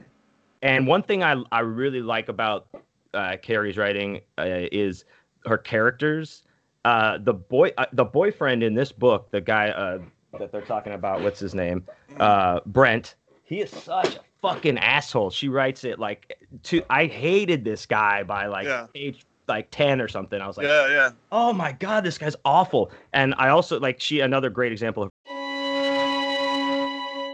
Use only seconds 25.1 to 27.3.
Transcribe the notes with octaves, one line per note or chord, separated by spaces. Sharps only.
C#4 B5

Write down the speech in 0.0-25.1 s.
and one thing I I really like about uh, Carrie's writing uh, is her characters. Uh, the boy uh, the boyfriend in this book, the guy uh, that they're talking about, what's his name? Uh, Brent. He is such a fucking asshole. She writes it like to I hated this guy by like Yeah. page like 10 or something. I was like, yeah, yeah. oh my god this guy's awful and i also like she another great example of